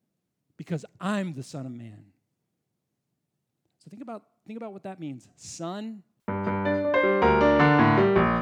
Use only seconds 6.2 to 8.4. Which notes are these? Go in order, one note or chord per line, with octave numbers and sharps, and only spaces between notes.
G2
G2
D4 D5
D4
C5
G3
D2 A#4
D4
D3
A2
G3
A#1